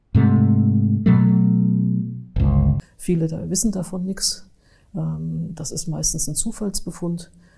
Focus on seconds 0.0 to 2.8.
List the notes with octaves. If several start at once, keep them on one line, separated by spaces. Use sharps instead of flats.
G#2 C3 A3
B2 F#3 A3
G1 C#2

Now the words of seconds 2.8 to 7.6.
Viele da wissen davon nichts. Ähm, das ist meistens ein Zufallsbefund.